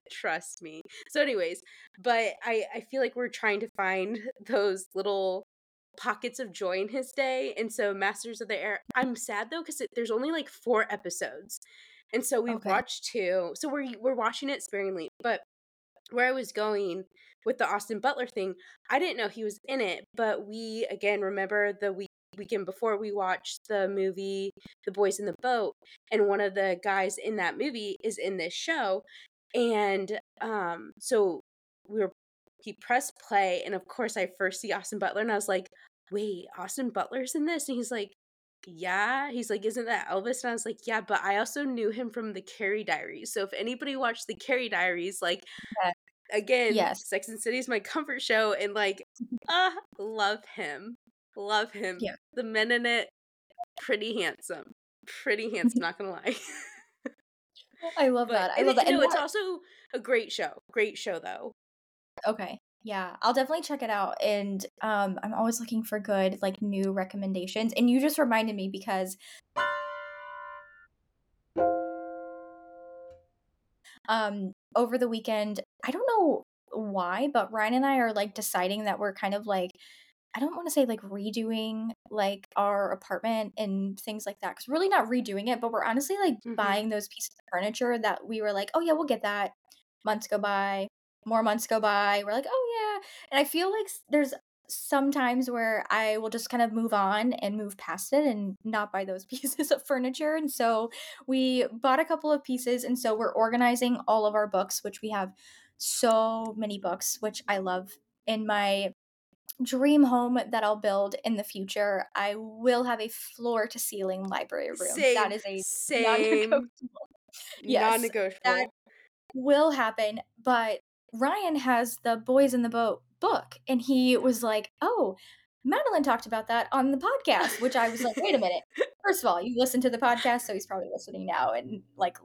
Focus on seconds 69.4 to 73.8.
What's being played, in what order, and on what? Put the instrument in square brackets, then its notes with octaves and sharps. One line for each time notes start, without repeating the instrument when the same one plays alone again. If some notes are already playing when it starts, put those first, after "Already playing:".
[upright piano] D5 B5 C6 F6 F#6 A6
[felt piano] E4 C5 F5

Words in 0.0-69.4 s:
Trust me. So anyways, but I I feel like we're trying to find those little pockets of joy in his day. And so Masters of the Air, I'm sad though cuz there's only like 4 episodes. And so we've okay. watched two. So we're we're watching it sparingly. But where I was going with the Austin Butler thing, I didn't know he was in it, but we again remember the week weekend before we watched the movie The Boys in the Boat and one of the guys in that movie is in this show and um so we were he pressed play and of course I first see Austin Butler and I was like wait Austin Butler's in this and he's like yeah. He's like, isn't that Elvis? And I was like, yeah, but I also knew him from the Carrie Diaries. So if anybody watched the Carrie Diaries, like, yeah. again, yes. Sex and City is my comfort show. And like, uh, love him. Love him. Yeah. The men in it, pretty handsome. Pretty handsome, not gonna lie. I love but, that. I love it, that. And no, it's also a great show. Great show though. Okay. Yeah, I'll definitely check it out. And um, I'm always looking for good, like new recommendations. And you just reminded me because